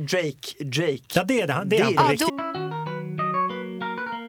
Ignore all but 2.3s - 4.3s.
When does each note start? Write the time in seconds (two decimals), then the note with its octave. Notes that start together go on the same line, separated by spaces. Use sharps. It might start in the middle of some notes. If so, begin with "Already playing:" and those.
Already playing: C#4
2.39 E4
2.55 D#3 F#4
2.71 A#4
2.86 F#3 B4
3.18 F#3 D#5
3.34 C#5
3.49 A#3 B4
3.81 A#3 A#4
3.98 B4
4.06 A#4
4.12 A#3